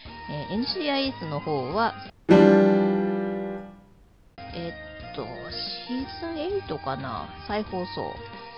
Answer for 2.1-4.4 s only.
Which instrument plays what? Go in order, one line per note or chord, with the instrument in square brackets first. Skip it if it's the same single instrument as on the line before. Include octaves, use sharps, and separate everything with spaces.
[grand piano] E3 F3 G3 D4 F4